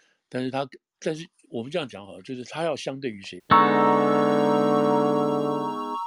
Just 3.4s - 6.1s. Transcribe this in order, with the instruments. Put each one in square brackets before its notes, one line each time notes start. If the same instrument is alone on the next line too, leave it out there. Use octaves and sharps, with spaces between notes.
[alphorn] D3 [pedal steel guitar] G#3 B3 D#4 [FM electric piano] A#5 C#6 E6